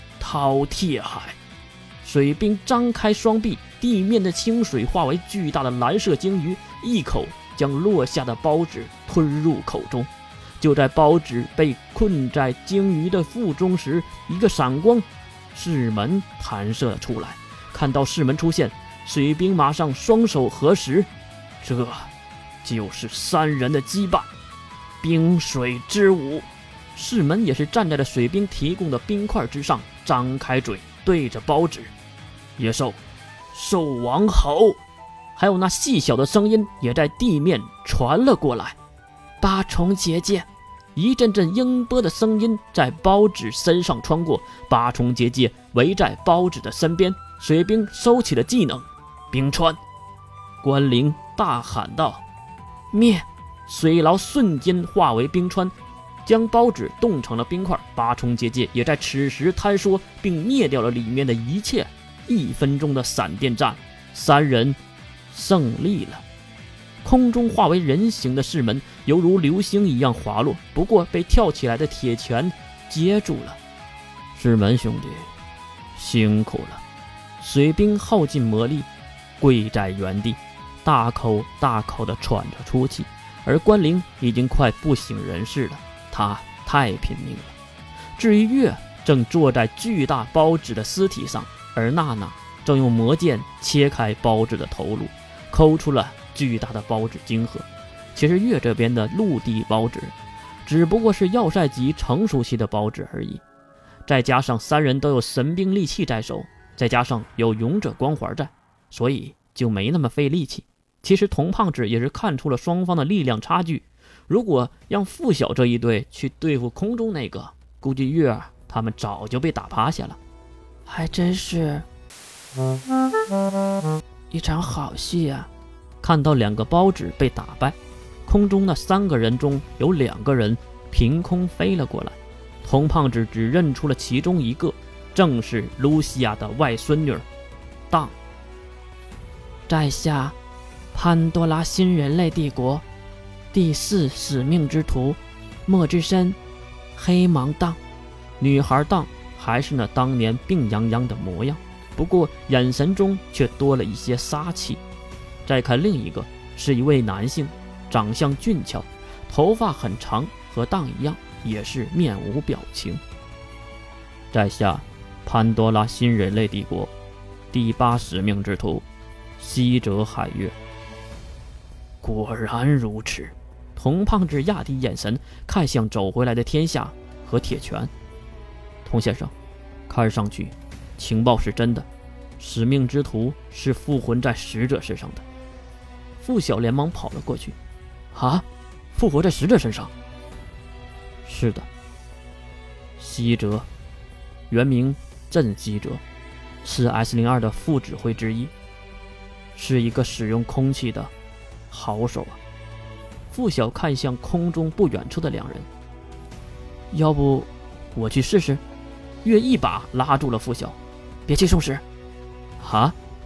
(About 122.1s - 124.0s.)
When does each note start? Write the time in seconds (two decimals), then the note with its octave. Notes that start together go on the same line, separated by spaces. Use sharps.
122.54 C3
122.86 C4
123.13 A4
123.28 G3
123.51 G3
123.82 D#3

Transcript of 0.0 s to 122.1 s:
饕餮海。水兵张开双臂，地面的清水化为巨大的蓝色鲸鱼，一口将落下的包纸吞入口中。就在包纸被困在鲸鱼的腹中时，一个闪光，室门弹射出来。看到室门出现，水兵马上双手合十，这就是三人的羁绊。冰水之舞，室门也是站在了水兵提供的冰块之上，张开嘴对着包纸。野兽，兽王吼，还有那细小的声音也在地面传了过来。八重结界，一阵阵音波的声音在包子身上穿过，八重结界围在包子的身边。水兵收起了技能，冰川。关灵大喊道：“灭！”水牢瞬间化为冰川，将包子冻成了冰块。八重结界也在此时坍缩，并灭掉了里面的一切。一分钟的闪电战，三人胜利了。空中化为人形的士门犹如流星一样滑落，不过被跳起来的铁拳接住了。士门兄弟，辛苦了！水兵耗尽魔力，跪在原地，大口大口地喘着粗气。而关灵已经快不省人事了，他太拼命了。至于月，正坐在巨大包子的尸体上。而娜娜正用魔剑切开包子的头颅，抠出了巨大的包子晶核。其实月这边的陆地包子，只不过是要塞级成熟期的包子而已。再加上三人都有神兵利器在手，再加上有勇者光环在，所以就没那么费力气。其实童胖子也是看出了双方的力量差距。如果让付小这一队去对付空中那个，估计月儿他们早就被打趴下了。还真是